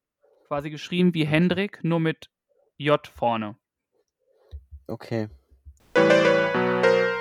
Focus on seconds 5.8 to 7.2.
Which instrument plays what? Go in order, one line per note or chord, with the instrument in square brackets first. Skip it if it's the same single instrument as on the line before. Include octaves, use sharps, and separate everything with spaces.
[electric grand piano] A2 E3 G3 B4 C#5
C5 D5
B4 C#5
B2 F#3
A#4 C5